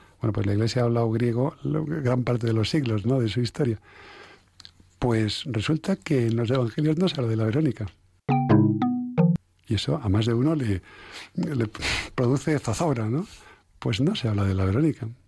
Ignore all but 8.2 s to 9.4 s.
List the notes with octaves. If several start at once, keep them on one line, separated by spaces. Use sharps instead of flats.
C#3 B3 G5
A2 C#3 G#3 D#4 E4
B3
D#3 F3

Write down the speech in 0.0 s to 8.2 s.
Bueno, pues la Iglesia ha hablado griego gran parte de los siglos, ¿no? De su historia. Pues resulta que en los evangelios no se habla de la Verónica.